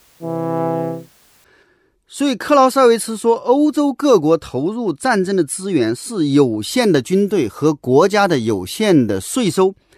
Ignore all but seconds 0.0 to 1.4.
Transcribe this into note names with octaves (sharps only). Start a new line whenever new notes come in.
C3 E3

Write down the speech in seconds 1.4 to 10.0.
所以，克劳塞维茨说，欧洲各国投入战争的资源是有限的军队和国家的有限的税收，